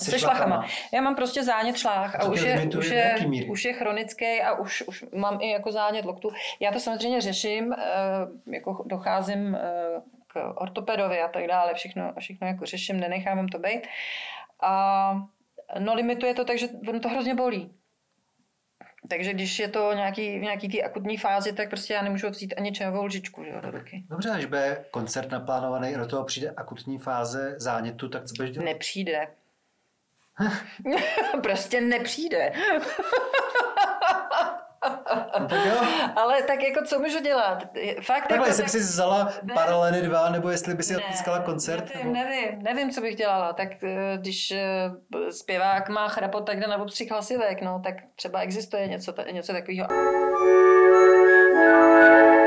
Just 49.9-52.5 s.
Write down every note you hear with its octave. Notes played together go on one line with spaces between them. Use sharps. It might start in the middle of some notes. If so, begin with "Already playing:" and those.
Already playing: C#4 F#4 A4 C#5 E6
F#4 A4 C#5 D6
E6
G#6
C#4 E4 A4 C#5 G#6
F#6
D6
E6
F#6
G#6